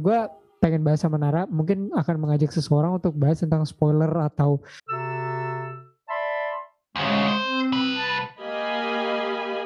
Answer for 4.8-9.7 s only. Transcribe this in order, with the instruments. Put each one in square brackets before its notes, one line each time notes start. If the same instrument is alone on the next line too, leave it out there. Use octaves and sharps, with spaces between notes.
[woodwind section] C3 F#4 A4 E6
D5 E5 A5 B5 C6
[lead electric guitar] D2 C#3 [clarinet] G#3
[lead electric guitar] C5
[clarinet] C4
[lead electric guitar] C2 B4
[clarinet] A5
[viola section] A#3 G4 D#5 F5 G#5 B5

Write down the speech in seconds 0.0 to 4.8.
gue pengen bahas sama Nara mungkin akan mengajak seseorang untuk bahas tentang spoiler atau